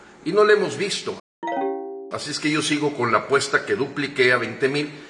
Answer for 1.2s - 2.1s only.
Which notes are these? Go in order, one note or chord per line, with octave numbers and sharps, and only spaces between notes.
C#4 E4 G4 C#5 F5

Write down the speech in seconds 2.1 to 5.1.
Así es que yo sigo con la apuesta que dupliqué a 20 mil.